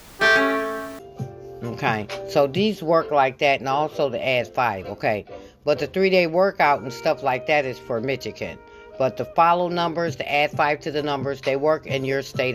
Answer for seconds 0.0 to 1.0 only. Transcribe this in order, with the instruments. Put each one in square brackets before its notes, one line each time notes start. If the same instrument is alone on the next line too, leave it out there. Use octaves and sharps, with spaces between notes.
[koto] A3 [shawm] G4
[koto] C#4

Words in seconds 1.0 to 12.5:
Okay. So these work like that and also the add five, okay. But the three day workout and stuff like that is for Michigan. But the follow numbers, the add five to the numbers, they work in your state